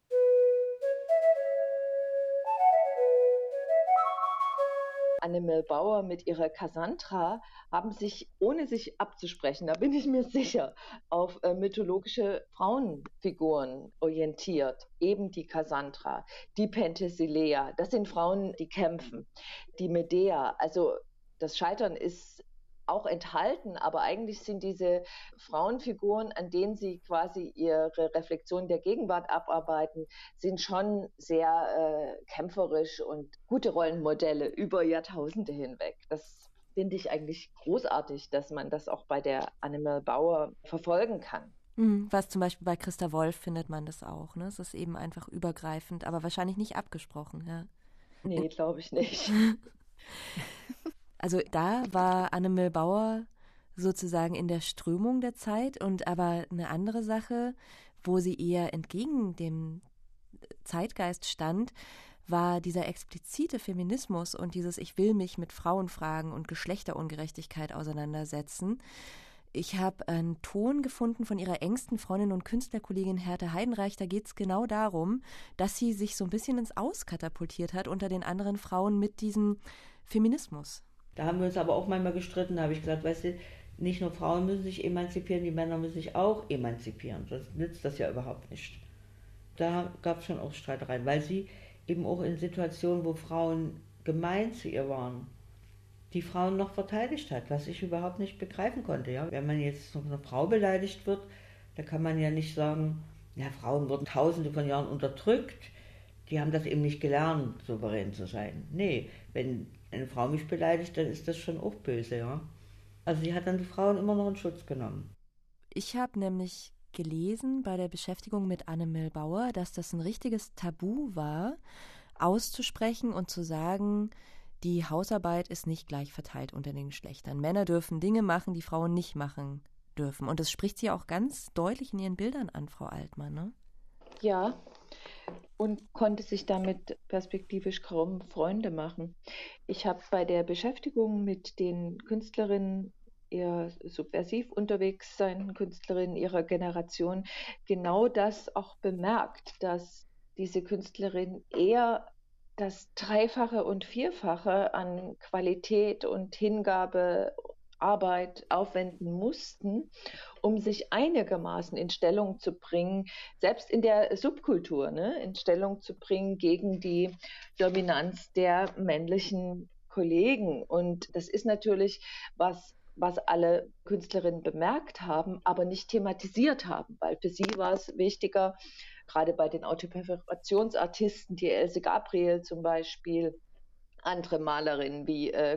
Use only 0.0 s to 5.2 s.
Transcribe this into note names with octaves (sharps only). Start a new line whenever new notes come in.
B4
C#5
E5
E5
C#5
A5
F#5
E5
C#5
B4
C#5
E5
F#5
E6
C#6
C#6
C#6
C#5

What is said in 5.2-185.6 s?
Annemel Bauer mit ihrer Cassandra, haben sich, ohne sich abzusprechen, da bin ich mir sicher, auf äh, mythologische Frauenfiguren orientiert. Eben die Cassandra, die Penthesilea, das sind Frauen, die kämpfen. Die Medea, also das Scheitern ist auch enthalten, aber eigentlich sind diese Frauenfiguren, an denen sie quasi ihre Reflexion der Gegenwart abarbeiten, sind schon sehr äh, kämpferisch und gute Rollenmodelle über Jahrtausende hinweg. Das finde ich eigentlich großartig, dass man das auch bei der Animal Bauer verfolgen kann. Mhm, was zum Beispiel bei Christa Wolf findet man das auch. Ne? Es ist eben einfach übergreifend, aber wahrscheinlich nicht abgesprochen. Ja. Nee, glaube ich nicht. Also da war Annemel Bauer sozusagen in der Strömung der Zeit und aber eine andere Sache, wo sie eher entgegen dem Zeitgeist stand, war dieser explizite Feminismus und dieses Ich will mich mit Frauenfragen und Geschlechterungerechtigkeit auseinandersetzen. Ich habe einen Ton gefunden von ihrer engsten Freundin und Künstlerkollegin Hertha Heidenreich. Da geht es genau darum, dass sie sich so ein bisschen ins Auskatapultiert hat unter den anderen Frauen mit diesem Feminismus. Da haben wir uns aber auch manchmal gestritten. Da habe ich gesagt, weißt du, nicht nur Frauen müssen sich emanzipieren, die Männer müssen sich auch emanzipieren. Sonst nützt das ja überhaupt nicht. Da gab es schon auch Streitereien, weil sie eben auch in Situationen, wo Frauen gemein zu ihr waren, die Frauen noch verteidigt hat, was ich überhaupt nicht begreifen konnte. Ja? Wenn man jetzt von einer Frau beleidigt wird, da kann man ja nicht sagen, ja, Frauen wurden tausende von Jahren unterdrückt, die haben das eben nicht gelernt, souverän zu sein. Nee, wenn eine Frau mich beleidigt, dann ist das schon auch böse, ja. Also sie hat dann die Frauen immer noch in Schutz genommen. Ich habe nämlich gelesen bei der Beschäftigung mit Annemel Bauer, dass das ein richtiges Tabu war, auszusprechen und zu sagen, die Hausarbeit ist nicht gleich verteilt unter den Geschlechtern. Männer dürfen Dinge machen, die Frauen nicht machen dürfen. Und das spricht sie auch ganz deutlich in ihren Bildern an, Frau Altmann, ne? Ja, und konnte sich damit perspektivisch kaum Freunde machen. Ich habe bei der Beschäftigung mit den Künstlerinnen eher subversiv unterwegs sein Künstlerinnen ihrer Generation genau das auch bemerkt, dass diese Künstlerin eher das Dreifache und Vierfache an Qualität und Hingabe Arbeit aufwenden mussten, um sich einigermaßen in Stellung zu bringen, selbst in der Subkultur, ne, in Stellung zu bringen gegen die Dominanz der männlichen Kollegen. Und das ist natürlich was, was alle Künstlerinnen bemerkt haben, aber nicht thematisiert haben, weil für sie war es wichtiger, gerade bei den Autoperforationsartisten, die Else Gabriel zum Beispiel, andere Malerinnen wie äh,